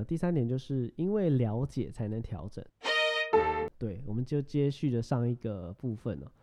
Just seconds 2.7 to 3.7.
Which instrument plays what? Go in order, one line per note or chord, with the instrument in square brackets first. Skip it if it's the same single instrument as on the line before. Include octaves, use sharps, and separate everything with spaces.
[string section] A#4 D#5
[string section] D#2 [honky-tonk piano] A4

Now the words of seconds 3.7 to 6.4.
对，我们就接续着上一个部分了。